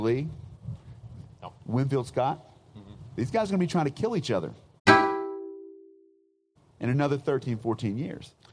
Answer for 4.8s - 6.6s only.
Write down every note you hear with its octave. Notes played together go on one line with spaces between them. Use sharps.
E4 G4 B4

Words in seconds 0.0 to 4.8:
Lee, no. Winfield Scott. Mm-hmm. These guys are going to be trying to kill each other